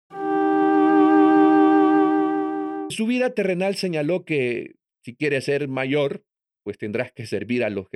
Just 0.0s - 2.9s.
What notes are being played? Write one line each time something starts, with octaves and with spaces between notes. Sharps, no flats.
D#4 G4